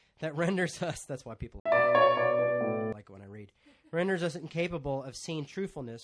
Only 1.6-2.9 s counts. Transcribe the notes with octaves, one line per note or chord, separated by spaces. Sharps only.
E5
B2 D5
B2 C#5
B2 D5
B2
A2